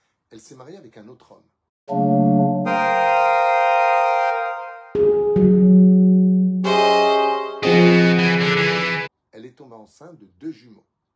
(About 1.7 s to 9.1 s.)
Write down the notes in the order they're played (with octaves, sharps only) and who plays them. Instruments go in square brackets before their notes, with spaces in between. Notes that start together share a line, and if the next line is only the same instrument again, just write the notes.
[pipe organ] C#3 F#3 A3 A#3 D4
[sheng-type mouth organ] A#4 C5 F5 G5 D#6
[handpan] G#4
F#3
[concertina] C#4 [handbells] G4 G#4 E5 [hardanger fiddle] C5 D#5
[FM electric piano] F3 C4 G#4 [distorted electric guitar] F#4 D#5
[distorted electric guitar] E3
D3
E3